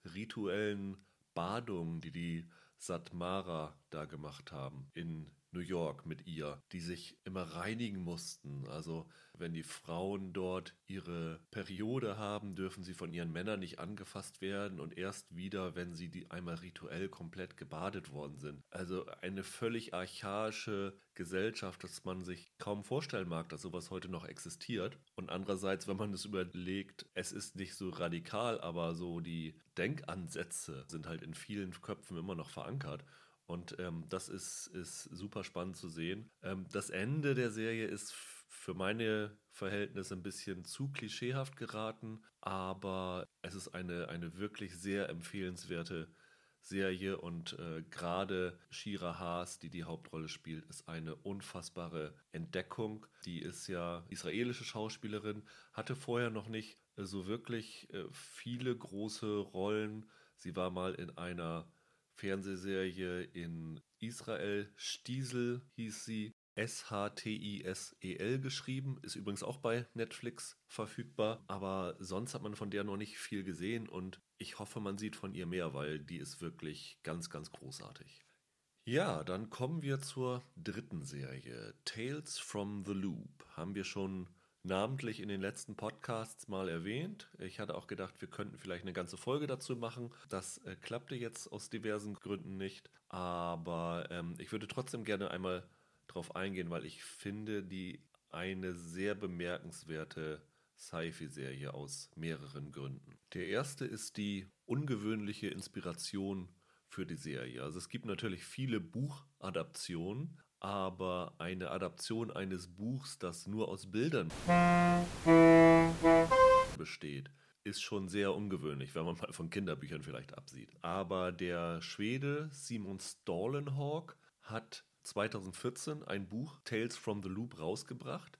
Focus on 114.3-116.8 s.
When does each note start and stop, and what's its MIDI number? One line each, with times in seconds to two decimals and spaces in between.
114.48 115.01 53
115.27 115.90 52
116.03 116.21 52
116.32 116.63 72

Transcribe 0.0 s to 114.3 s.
rituellen Badungen, die die Satmara da gemacht haben in New York mit ihr, die sich immer reinigen mussten. Also wenn die Frauen dort ihre Periode haben, dürfen sie von ihren Männern nicht angefasst werden und erst wieder, wenn sie die einmal rituell komplett gebadet worden sind. Also eine völlig archaische Gesellschaft, dass man sich kaum vorstellen mag, dass sowas heute noch existiert. Und andererseits, wenn man es überlegt, es ist nicht so radikal, aber so die Denkansätze sind halt in vielen Köpfen immer noch verankert. Und ähm, das ist, ist super spannend zu sehen. Ähm, das Ende der Serie ist für meine Verhältnisse ein bisschen zu klischeehaft geraten, aber es ist eine, eine wirklich sehr empfehlenswerte Serie und äh, gerade Shira Haas, die die Hauptrolle spielt, ist eine unfassbare Entdeckung. Die ist ja israelische Schauspielerin, hatte vorher noch nicht äh, so wirklich äh, viele große Rollen. Sie war mal in einer Fernsehserie in Israel. Stiesel hieß sie. S-H-T-I-S-E-L geschrieben, ist übrigens auch bei Netflix verfügbar, aber sonst hat man von der noch nicht viel gesehen und ich hoffe, man sieht von ihr mehr, weil die ist wirklich ganz, ganz großartig. Ja, dann kommen wir zur dritten Serie, Tales from the Loop. Haben wir schon namentlich in den letzten Podcasts mal erwähnt. Ich hatte auch gedacht, wir könnten vielleicht eine ganze Folge dazu machen. Das äh, klappte jetzt aus diversen Gründen nicht. Aber ähm, ich würde trotzdem gerne einmal darauf eingehen, weil ich finde, die eine sehr bemerkenswerte Sci-Fi-Serie aus mehreren Gründen. Der erste ist die ungewöhnliche Inspiration für die Serie. Also es gibt natürlich viele Buchadaptionen, aber eine Adaption eines Buchs, das nur aus Bildern